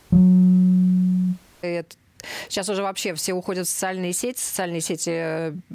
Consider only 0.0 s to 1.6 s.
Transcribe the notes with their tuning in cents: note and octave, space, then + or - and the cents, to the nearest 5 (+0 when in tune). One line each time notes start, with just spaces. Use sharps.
F#3 -20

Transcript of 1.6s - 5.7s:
И это Сейчас уже вообще все уходят в социальные сети, социальные сети э,